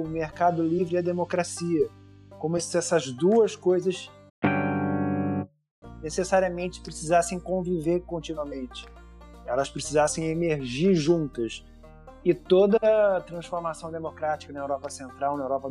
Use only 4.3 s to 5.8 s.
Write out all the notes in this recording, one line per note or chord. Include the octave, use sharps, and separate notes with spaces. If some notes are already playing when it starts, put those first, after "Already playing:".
G2 D3 F#3 C#4 G4 G5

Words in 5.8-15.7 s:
necessariamente precisassem conviver continuamente. Elas precisassem emergir juntas. E toda a transformação democrática na Europa Central, na Europa